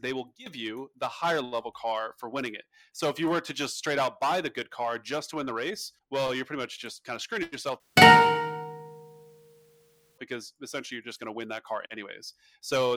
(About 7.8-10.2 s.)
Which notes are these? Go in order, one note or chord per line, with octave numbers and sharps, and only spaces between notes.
A#4 F#5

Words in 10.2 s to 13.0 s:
because essentially you're just going to win that car anyways. So